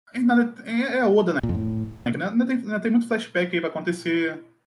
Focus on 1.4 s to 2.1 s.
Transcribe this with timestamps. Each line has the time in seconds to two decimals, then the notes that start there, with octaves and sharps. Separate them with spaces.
1.43 A#2
1.49 F2
1.55 A2